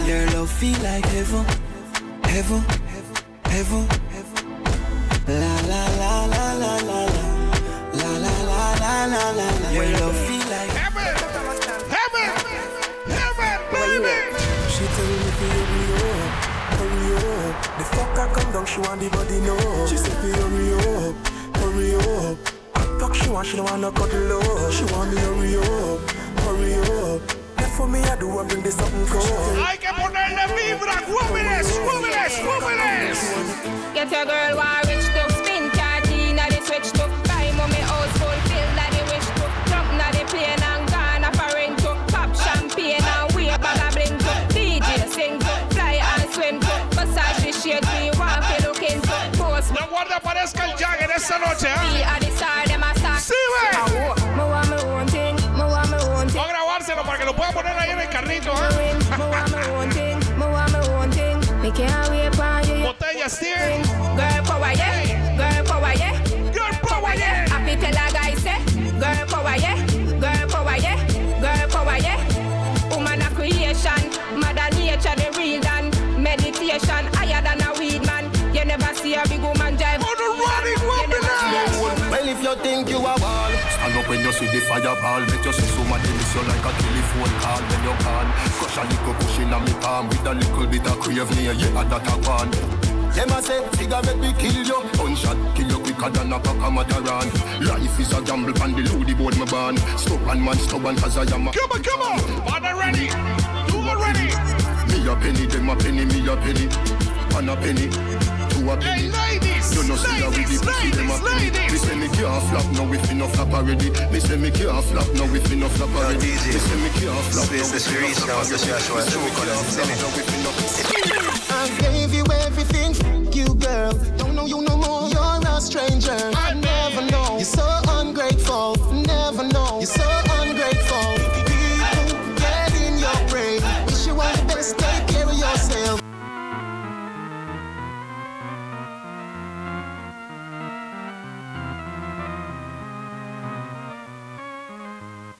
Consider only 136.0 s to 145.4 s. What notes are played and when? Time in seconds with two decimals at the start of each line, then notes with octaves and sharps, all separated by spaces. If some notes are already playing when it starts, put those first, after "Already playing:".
Already playing: A2
136.13 F#4
136.21 B3
136.37 F4
136.51 A2 F#4
136.60 F4
136.84 G#3 E4
137.07 A4
137.15 D#3
137.31 A4
137.47 E2 A4
137.55 A#4
137.78 B2 B4
138.01 C5
138.09 C4
138.25 C#5
138.41 B2
138.49 D5
138.72 A#3 D#5
139.04 F3
139.19 E5
139.35 F2
139.66 C#4 F5
139.98 A#3
140.29 D#3
140.52 F5
140.60 A#3 E5
140.92 G3
141.08 F#5
141.24 C3
141.55 E2 F5
141.79 E5
141.86 F3
142.02 E5
142.18 E2 D5
142.26 D#5
142.49 C3
142.81 G#3
143.12 C3
143.43 B2 D#5
143.75 A#3
143.90 D5
144.07 B2
144.38 C#4 C#5
144.69 G#3
144.80 C#5
144.85 C5
145.01 G#2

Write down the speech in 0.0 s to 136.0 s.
Your love feel like heaven, heaven, heaven. La la la la la la la. La la la la la la la. Your love feel like heaven, heaven, heaven, baby. She tell me to hurry up, hurry up. The fucker come down, she want the body know. She said to hurry up, hurry up. Fuck she want, she don't wanna cuddle up. She want me hurry up, hurry up. Left for me, I do and bring this something cold. Hay que ponerle vibra, jóvenes, jóvenes, jóvenes. Get your girl one rich to spin party na the switch to No guarda aparezca el Jagger esta noche, we ¿eh? are the star them a star Sí, ve. me want me own thing me want me own thing Voy a grabárselo para que lo pueda poner ahí en el carrito, ¿eh? me want me crave near you, yeah, that a one. Them a say, figure make me kill you Gunshot, kill you quicker than a pack of Mataran Life is a gamble, and the loady board me ban Stubborn man, stubborn cause I am a Come on, come on. On the ready. Do it ready. Me a penny, them a penny, me a penny One a penny, two a Hey, penny ladies. You know see how we the Ladies, pussy, them a ladies, penny Me ladies. say me can't flop, now if enough flap already Me say me can't flop, now if enough flap already Me say me can't flop, now if enough flap already Me say me can't flop, now if enough I gave you everything, you girl. Don't know you no more. You're a stranger. I never know. You're so ungrateful. Never know. You're so ungrateful. People get in your brain. Wish you the best. Take care of yourself.